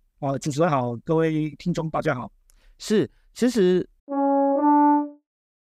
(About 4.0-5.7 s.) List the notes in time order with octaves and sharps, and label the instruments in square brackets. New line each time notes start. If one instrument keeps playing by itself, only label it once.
[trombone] C#4
D4